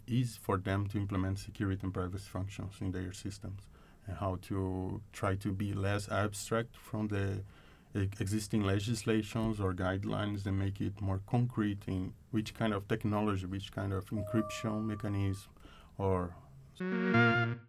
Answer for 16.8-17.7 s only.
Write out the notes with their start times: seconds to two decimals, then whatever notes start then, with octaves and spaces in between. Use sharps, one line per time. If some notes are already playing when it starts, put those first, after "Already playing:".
Already playing: F#3
16.92 A#3
17.14 A#2 F4 F5
17.35 A#2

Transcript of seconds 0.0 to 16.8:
easy for them to implement security and privacy functions in their systems and how to try to be less abstract from the existing legislations or guidelines and make it more concrete in which kind of technology, which kind of encryption mechanism or